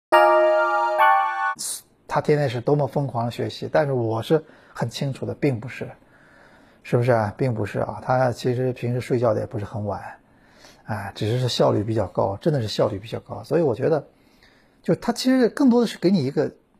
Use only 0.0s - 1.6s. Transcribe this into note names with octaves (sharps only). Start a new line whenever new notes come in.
F4 D#5 G#5 A#5 D6 F6
G5 A5 C#6 D6 F#6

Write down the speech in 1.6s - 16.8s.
他天天是多么疯狂的学习，但是我是很清楚的，并不是，是不是啊？并不是啊，他其实平时睡觉的也不是很晚，啊，只是是效率比较高，真的是效率比较高。所以我觉得，就他其实更多的是给你一个，